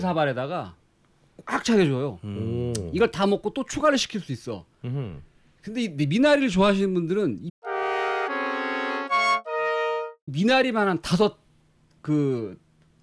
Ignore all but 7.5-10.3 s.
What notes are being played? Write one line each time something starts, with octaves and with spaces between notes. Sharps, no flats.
G4 G#4 A#4 D#5 F5 F#5
C4 C#4 F#4 G#4 A4 C#5
A3 C#5 F5 C#6
A#4 D#5